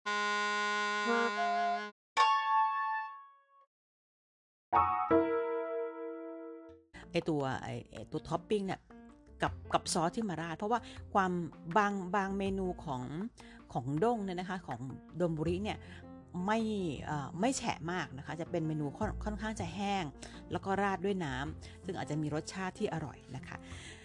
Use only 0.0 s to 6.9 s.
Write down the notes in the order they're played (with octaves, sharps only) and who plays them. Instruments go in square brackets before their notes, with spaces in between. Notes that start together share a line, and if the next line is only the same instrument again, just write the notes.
[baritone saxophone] G#3
[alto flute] A#3
F5
[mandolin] C#5 C#6 [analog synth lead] A5
[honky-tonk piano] F#5 G#5 A#5 C#6 D#6 E6
E4 A#4